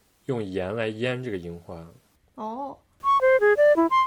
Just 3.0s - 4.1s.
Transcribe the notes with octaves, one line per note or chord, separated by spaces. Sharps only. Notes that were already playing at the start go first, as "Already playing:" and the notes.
C#6
C5
G#4
D5
E4
C6